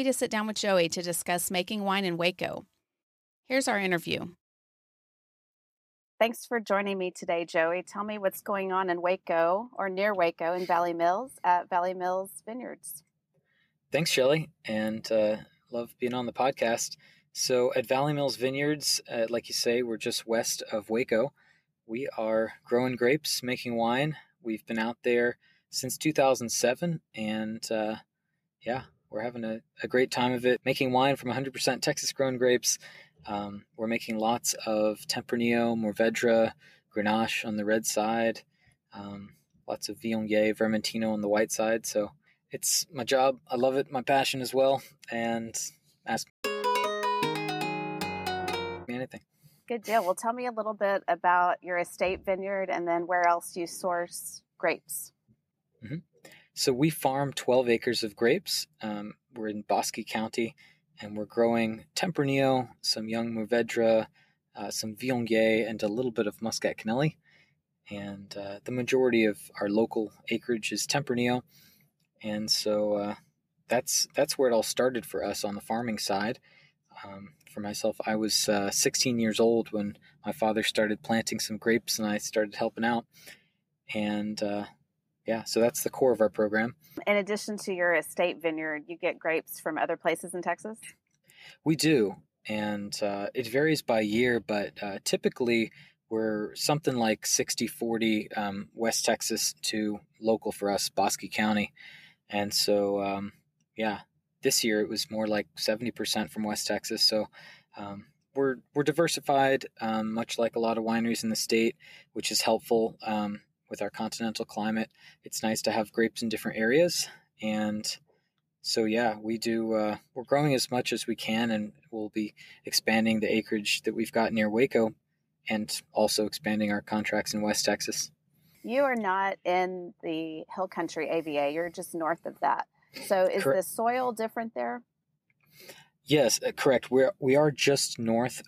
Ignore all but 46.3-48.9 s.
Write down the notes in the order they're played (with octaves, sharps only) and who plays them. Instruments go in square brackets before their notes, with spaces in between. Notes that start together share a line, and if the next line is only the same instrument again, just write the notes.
[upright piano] G#3 [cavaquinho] C#5
[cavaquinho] B4
C#5
[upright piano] G#3 [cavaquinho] D#5
[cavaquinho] B4
[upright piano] D#3 [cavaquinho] A#4
[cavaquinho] G#4
F#4
[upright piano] F#3 [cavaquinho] G#4
[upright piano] F#1 [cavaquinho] G#4
[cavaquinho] F#4
[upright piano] F3
[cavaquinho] G#4
A#4